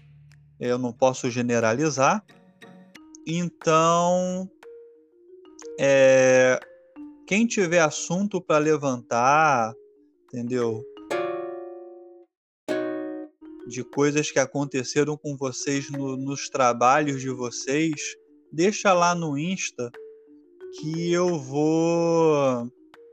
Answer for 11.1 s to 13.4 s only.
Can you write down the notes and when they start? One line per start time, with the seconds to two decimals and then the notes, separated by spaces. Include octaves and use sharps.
11.11 F4 F#4 C#5 D5
12.68 D#4 F#4 C#5